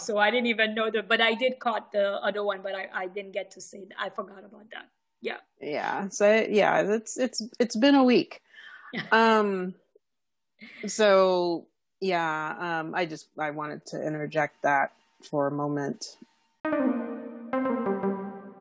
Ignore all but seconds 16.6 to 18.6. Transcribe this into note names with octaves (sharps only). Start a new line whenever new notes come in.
D#4
D4
C4
A#3
C4
C4
A#3
G3
G3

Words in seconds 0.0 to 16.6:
So I didn't even know that, but I did caught the other one, but I, I didn't get to say that. I forgot about that. Yeah. Yeah. So yeah, it's it's it's been a week. um. So yeah, um, I just I wanted to interject that for a moment